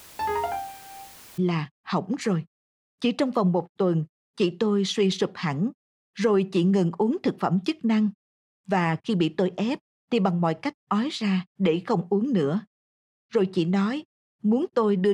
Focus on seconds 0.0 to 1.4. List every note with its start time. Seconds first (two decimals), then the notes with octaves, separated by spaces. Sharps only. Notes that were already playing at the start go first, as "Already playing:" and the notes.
0.19 A5
0.27 G#4
0.35 A#5
0.44 F5
0.52 G5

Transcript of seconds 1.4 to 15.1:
là hỏng rồi. Chỉ trong vòng một tuần, chị tôi suy sụp hẳn, rồi chị ngừng uống thực phẩm chức năng. Và khi bị tôi ép, thì bằng mọi cách ói ra để không uống nữa. Rồi chị nói, muốn tôi đưa